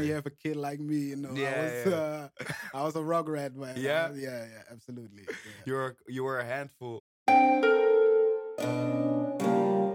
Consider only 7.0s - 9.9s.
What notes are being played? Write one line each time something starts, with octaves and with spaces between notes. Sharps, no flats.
C4 D4 G5
A4 A#4
B2 D4 D#5
C#4
C#3 F3 G3 A#3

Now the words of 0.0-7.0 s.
you have a kid like me. You know, yeah, I was, yeah. Uh, I was a rugrat, man. Yeah, was, yeah, yeah, absolutely. Yeah. You're you were a handful.